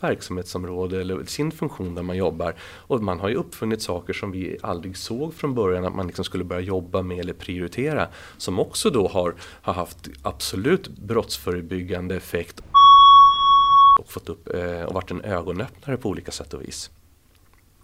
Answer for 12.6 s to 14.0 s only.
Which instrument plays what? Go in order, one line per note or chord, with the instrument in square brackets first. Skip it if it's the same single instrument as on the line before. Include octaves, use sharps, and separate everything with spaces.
[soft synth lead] C#6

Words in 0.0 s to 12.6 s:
verksamhetsområde eller sin funktion där man jobbar. Och man har ju uppfunnit saker som vi aldrig såg från början att man liksom skulle börja jobba med eller prioritera som också då har, har haft absolut brottsförebyggande effekt